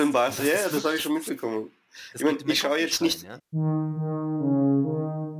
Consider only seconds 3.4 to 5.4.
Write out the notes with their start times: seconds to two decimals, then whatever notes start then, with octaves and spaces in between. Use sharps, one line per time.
3.52 D#3
3.96 D#3
4.40 C#3
4.84 D#3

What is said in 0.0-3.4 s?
im Barca, Das ja, ist das habe ich schon mitbekommen. Das Ich mir ich schaue jetzt nicht, ja?